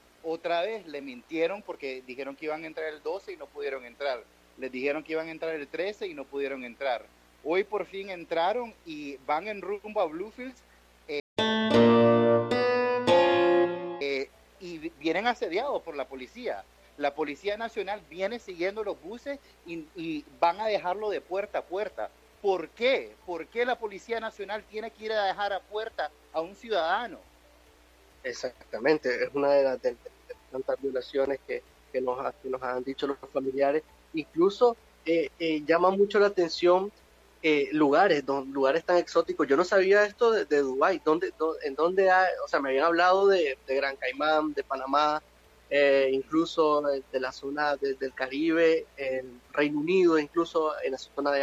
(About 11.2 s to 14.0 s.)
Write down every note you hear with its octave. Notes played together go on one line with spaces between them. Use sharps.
A3
A#2 D4
B3
F3 C#4 F4